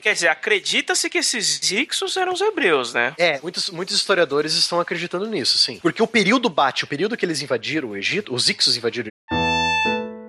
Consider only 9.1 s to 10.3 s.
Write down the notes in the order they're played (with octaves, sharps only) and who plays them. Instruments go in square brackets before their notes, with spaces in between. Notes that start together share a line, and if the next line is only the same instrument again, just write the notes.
[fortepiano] E2 [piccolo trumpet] A5
[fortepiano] A3 B4